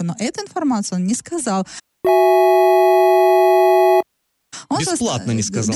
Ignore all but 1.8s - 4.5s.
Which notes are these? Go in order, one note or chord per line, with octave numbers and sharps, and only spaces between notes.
F#4 E5 G#5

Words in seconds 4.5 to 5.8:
Он бесплатно состав... не сказал.